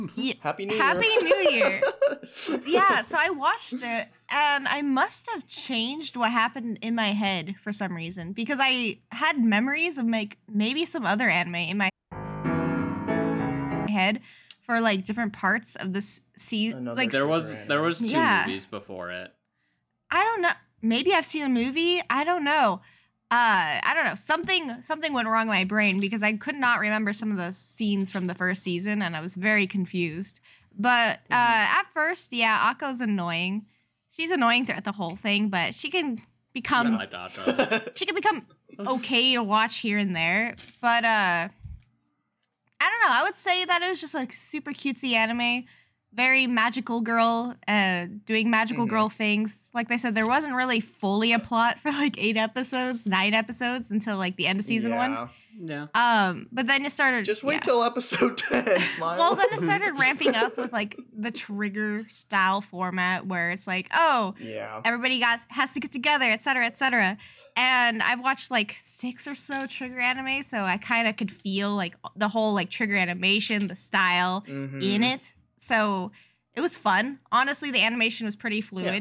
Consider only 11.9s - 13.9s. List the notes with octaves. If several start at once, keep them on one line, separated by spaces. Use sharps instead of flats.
G#1
F#2 E3 B3
G#2
E3 A3 C#4
C#2
E3 G#3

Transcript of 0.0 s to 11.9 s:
Yeah, Happy New Happy Year. Happy New Year. yeah, so I watched it and I must have changed what happened in my head for some reason because I had memories of like maybe some other anime in my